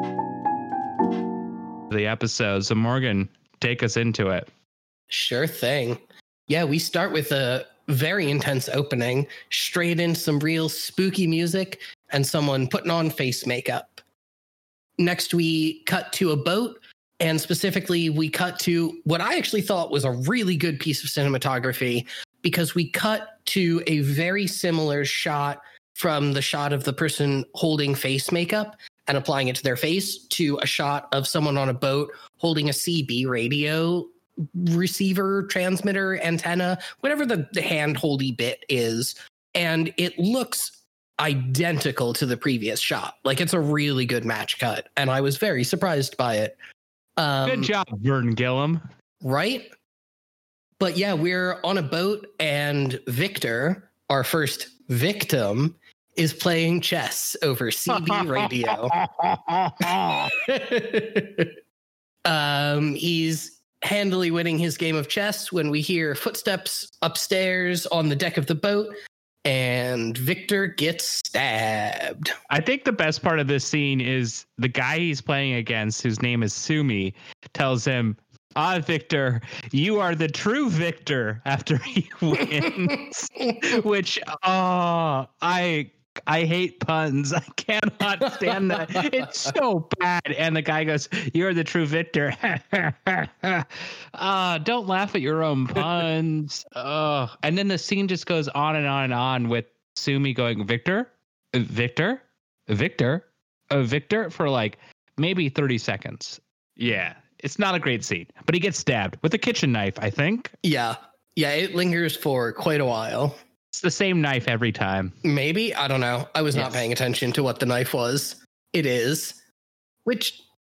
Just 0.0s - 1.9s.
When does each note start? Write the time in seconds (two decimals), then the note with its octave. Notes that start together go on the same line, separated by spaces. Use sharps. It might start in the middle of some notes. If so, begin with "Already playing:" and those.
Already playing: B2 F#3 B3 D4 G#5
0.18 A5
0.45 G#5
0.72 G5
0.99 F#3 A#3 D#4 A5